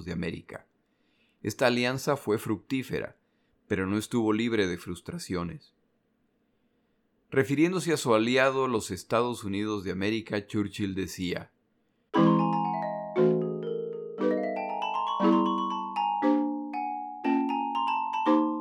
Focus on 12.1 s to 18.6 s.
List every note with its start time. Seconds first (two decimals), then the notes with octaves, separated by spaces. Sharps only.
12.14 E3 G#3 C4 E4 G#4 B5 C#6
12.26 A#5 C6
12.39 G#5 A#5
12.53 G#5 A#5
12.65 F#5 G#5
12.74 E5
12.82 D#5
13.16 E3 A3 C#4 F#4 A4
13.42 G#4
13.63 A#4
13.67 A4
13.93 G#4
14.18 G3 B3 D#4 G4 A4 B4
14.31 D#5
14.37 F5
14.43 E5
14.56 G5 A5
14.69 G#5 A#5
14.82 A5 B5
14.94 A#5 C6
15.07 B5 C#6
15.20 G3 B3 E4 G#4 B5 C#6
15.32 A#5 C6
15.46 B5 C#6
15.58 B5 C#6
15.71 A5 B5
15.96 G#5 A#5
16.22 A#3 D4 G4 C5
16.73 F#5 G#5
17.24 A#3 C#4 F4 G5 A5
17.49 G#5 A#5
17.75 A#5 C6
17.87 A5 B5
18.13 A5 B5
18.26 A#3 D#4 G4 C5 C6 D6